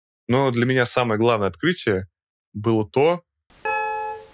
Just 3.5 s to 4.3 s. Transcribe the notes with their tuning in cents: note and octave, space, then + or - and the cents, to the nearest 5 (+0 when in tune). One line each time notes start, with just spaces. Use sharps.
A4 +0 C5 +20 G#5 +45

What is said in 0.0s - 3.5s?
но для меня самое главное открытие было то,